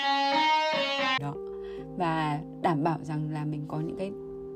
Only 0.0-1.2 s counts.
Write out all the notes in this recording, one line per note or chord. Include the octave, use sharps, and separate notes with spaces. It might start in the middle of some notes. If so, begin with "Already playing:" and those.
Already playing: C#4
D#4
C#4
C4